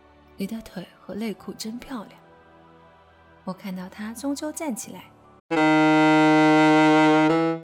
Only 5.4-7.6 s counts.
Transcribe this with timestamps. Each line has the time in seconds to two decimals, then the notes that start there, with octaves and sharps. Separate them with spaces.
5.51 E3
5.56 D#3
7.29 E3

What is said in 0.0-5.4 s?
你的腿和内裤真漂亮。”我看到他终究站起来，